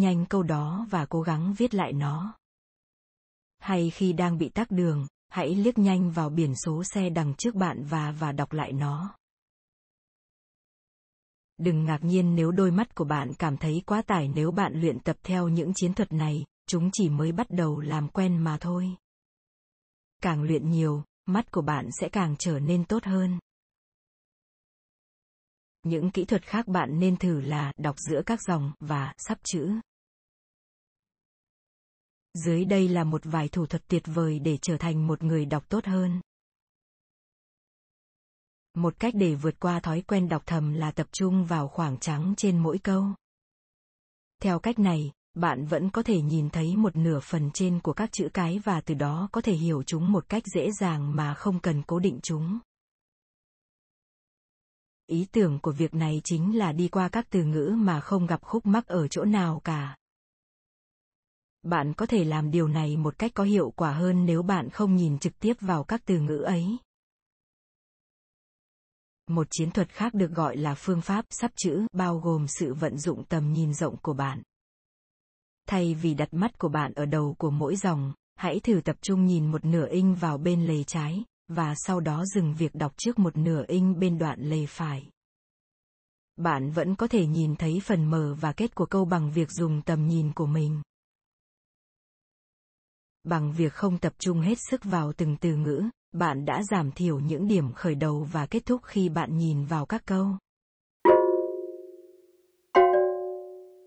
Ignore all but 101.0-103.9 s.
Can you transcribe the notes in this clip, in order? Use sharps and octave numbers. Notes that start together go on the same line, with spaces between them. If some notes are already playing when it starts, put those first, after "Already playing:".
F4 F#4 G#4 C5 D#5
F#4 C#5 F5 G5 C6
D5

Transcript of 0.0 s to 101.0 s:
nhanh câu đó và cố gắng viết lại nó. Hay khi đang bị tắc đường, hãy liếc nhanh vào biển số xe đằng trước bạn và và đọc lại nó. Đừng ngạc nhiên nếu đôi mắt của bạn cảm thấy quá tải nếu bạn luyện tập theo những chiến thuật này, chúng chỉ mới bắt đầu làm quen mà thôi. Càng luyện nhiều, mắt của bạn sẽ càng trở nên tốt hơn. Những kỹ thuật khác bạn nên thử là đọc giữa các dòng và sắp chữ. Dưới đây là một vài thủ thuật tuyệt vời để trở thành một người đọc tốt hơn. Một cách để vượt qua thói quen đọc thầm là tập trung vào khoảng trắng trên mỗi câu. Theo cách này, bạn vẫn có thể nhìn thấy một nửa phần trên của các chữ cái và từ đó có thể hiểu chúng một cách dễ dàng mà không cần cố định chúng. Ý tưởng của việc này chính là đi qua các từ ngữ mà không gặp khúc mắc ở chỗ nào cả. Bạn có thể làm điều này một cách có hiệu quả hơn nếu bạn không nhìn trực tiếp vào các từ ngữ ấy. Một chiến thuật khác được gọi là phương pháp sắp chữ, bao gồm sự vận dụng tầm nhìn rộng của bạn thay vì đặt mắt của bạn ở đầu của mỗi dòng hãy thử tập trung nhìn một nửa inch vào bên lề trái và sau đó dừng việc đọc trước một nửa inch bên đoạn lề phải. Bạn vẫn có thể nhìn thấy phần mở và kết của câu bằng việc dùng tầm nhìn của mình. Bằng việc không tập trung hết sức vào từng từ ngữ, bạn đã giảm thiểu những điểm khởi đầu và kết thúc khi bạn nhìn vào các câu.